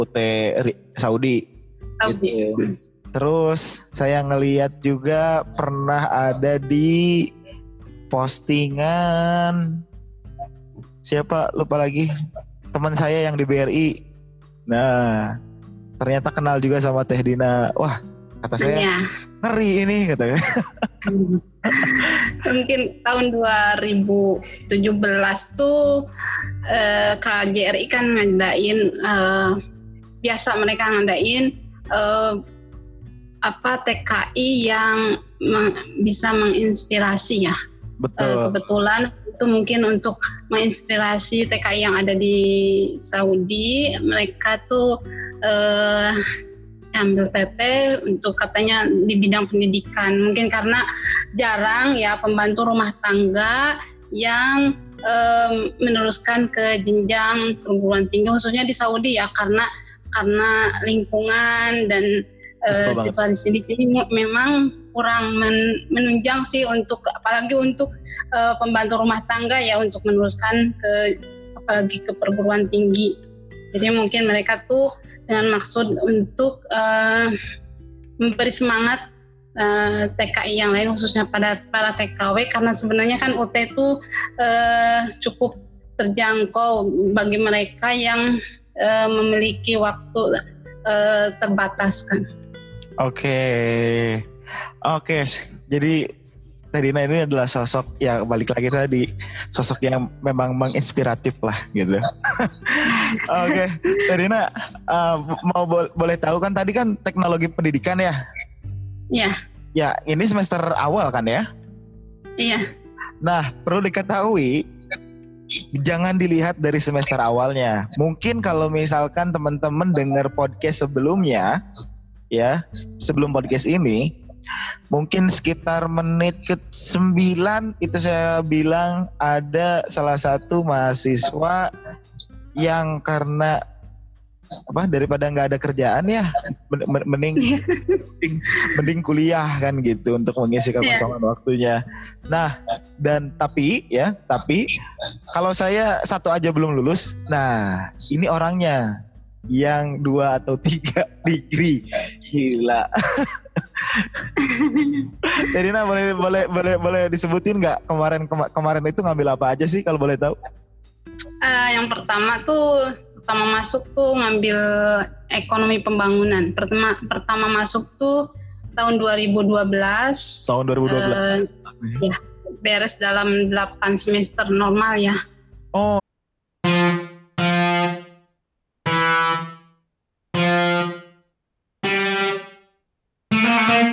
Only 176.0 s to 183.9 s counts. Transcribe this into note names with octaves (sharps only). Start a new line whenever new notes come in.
F3
F3
E3
F3
G3
A3
A#3
A3
A#3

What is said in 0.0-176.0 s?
UT Saudi gitu. terus saya ngeliat juga pernah ada di postingan siapa lupa lagi teman saya yang di BRI. Nah, ternyata kenal juga sama Teh Dina. Wah, kata saya ya. ngeri ini katanya. Mungkin tahun 2017 tuh eh, KJRI kan ngadain eh, biasa mereka ngadain eh, apa TKI yang meng, bisa menginspirasi ya. Betul. Eh, kebetulan itu mungkin untuk menginspirasi TKI yang ada di Saudi mereka tuh eh, ambil TT untuk katanya di bidang pendidikan mungkin karena jarang ya pembantu rumah tangga yang um, meneruskan ke jenjang perguruan tinggi khususnya di Saudi ya karena karena lingkungan dan uh, situasi di sini memang kurang men, menunjang sih untuk apalagi untuk uh, pembantu rumah tangga ya untuk meneruskan ke apalagi ke perguruan tinggi. Jadi mungkin mereka tuh dengan maksud untuk uh, memberi semangat uh, TKI yang lain khususnya pada para TKW karena sebenarnya kan UT itu uh, cukup terjangkau bagi mereka yang uh, memiliki waktu uh, terbatas kan. Oke. Okay. Oke, jadi Tadina ini adalah sosok yang balik lagi tadi sosok yang memang menginspiratif lah gitu. Oke, okay. Uh, mau bo boleh tahu kan tadi kan teknologi pendidikan ya? Iya. Ya, ini semester awal kan ya? Iya. Nah, perlu diketahui jangan dilihat dari semester awalnya. Mungkin kalau misalkan teman-teman dengar podcast sebelumnya ya, sebelum podcast ini Mungkin sekitar menit ke 9 itu saya bilang ada salah satu mahasiswa yang karena apa daripada nggak ada kerjaan ya mending mending, mending kuliah kan gitu untuk mengisi iya. kekosongan yeah. waktunya. Nah dan tapi ya tapi kalau saya satu aja belum lulus, nah ini orangnya yang dua atau tiga degree gila. Jadi nah boleh boleh boleh boleh disebutin nggak kemarin kema kemarin itu ngambil apa aja sih kalau boleh tahu? Uh, yang pertama tuh pertama masuk tuh ngambil ekonomi pembangunan. Pertama pertama masuk tuh tahun 2012 tahun 2012 uh, eh, ya beres dalam 8 semester normal ya Oh